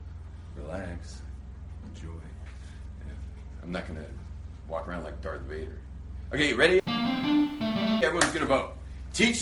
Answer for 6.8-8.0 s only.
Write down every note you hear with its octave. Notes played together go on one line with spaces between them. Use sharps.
A#3
C4
D4
A3
G3
A3